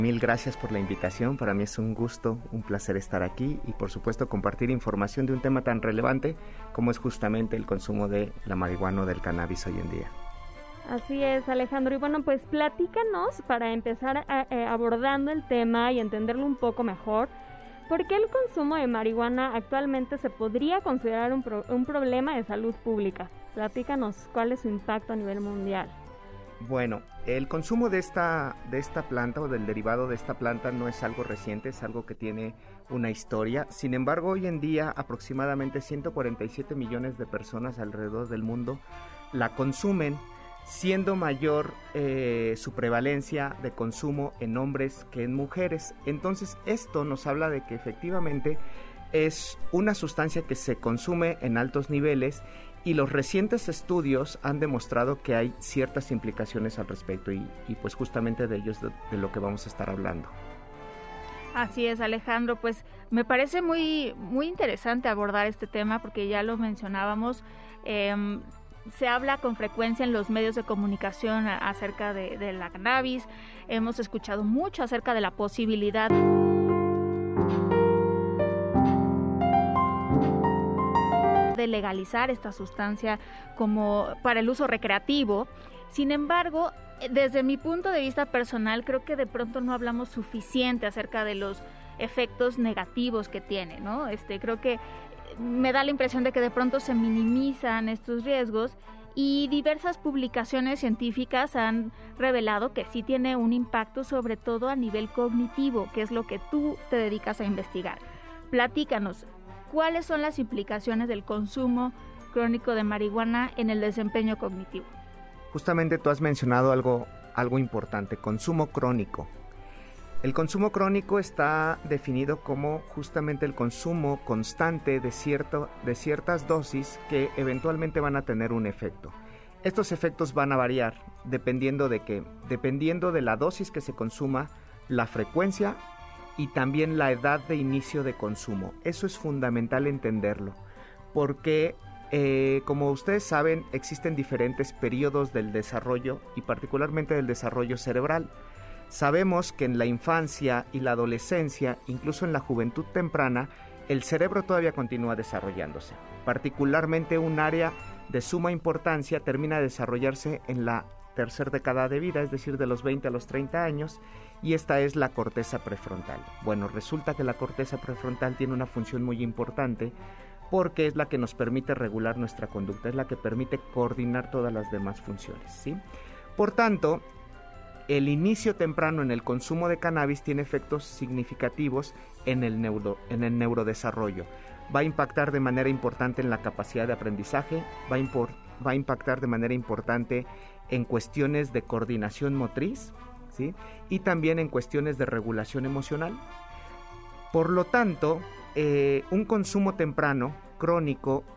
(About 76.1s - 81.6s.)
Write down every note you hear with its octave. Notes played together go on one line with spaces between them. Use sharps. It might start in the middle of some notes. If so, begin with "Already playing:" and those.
Already playing: G2 D3 G3 F4
F4
G2 F3
A#4
D5
F2 C3 G3
F5
G5
C6
F2 D3 G3
A#5
C6
A#5
F5
G4
G5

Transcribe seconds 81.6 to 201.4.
de legalizar esta sustancia como para el uso recreativo. Sin embargo, desde mi punto de vista personal, creo que de pronto no hablamos suficiente acerca de los efectos negativos que tiene, ¿no? Este, creo que me da la impresión de que de pronto se minimizan estos riesgos y diversas publicaciones científicas han revelado que sí tiene un impacto sobre todo a nivel cognitivo, que es lo que tú te dedicas a investigar. Platícanos, ¿cuáles son las implicaciones del consumo crónico de marihuana en el desempeño cognitivo? Justamente tú has mencionado algo, algo importante, consumo crónico. El consumo crónico está definido como justamente el consumo constante de, cierto, de ciertas dosis que eventualmente van a tener un efecto. Estos efectos van a variar dependiendo de qué, dependiendo de la dosis que se consuma, la frecuencia y también la edad de inicio de consumo. Eso es fundamental entenderlo, porque eh, como ustedes saben, existen diferentes periodos del desarrollo y particularmente del desarrollo cerebral. Sabemos que en la infancia y la adolescencia, incluso en la juventud temprana, el cerebro todavía continúa desarrollándose. Particularmente un área de suma importancia termina de desarrollarse en la tercera década de vida, es decir, de los 20 a los 30 años, y esta es la corteza prefrontal. Bueno, resulta que la corteza prefrontal tiene una función muy importante porque es la que nos permite regular nuestra conducta, es la que permite coordinar todas las demás funciones. ¿sí? Por tanto, el inicio temprano en el consumo de cannabis tiene efectos significativos en el, neuro, en el neurodesarrollo. Va a impactar de manera importante en la capacidad de aprendizaje, va a, va a impactar de manera importante en cuestiones de coordinación motriz ¿sí? y también en cuestiones de regulación emocional. Por lo tanto, eh, un consumo temprano, crónico